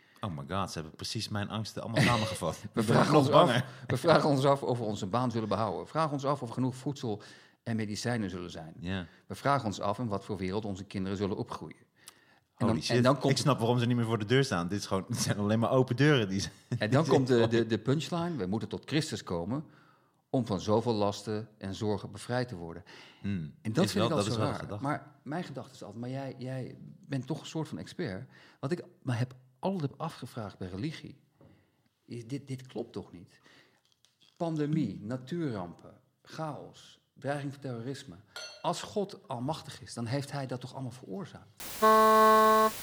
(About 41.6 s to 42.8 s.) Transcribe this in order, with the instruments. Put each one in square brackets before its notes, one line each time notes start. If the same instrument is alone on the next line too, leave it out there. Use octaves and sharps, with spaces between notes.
[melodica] A3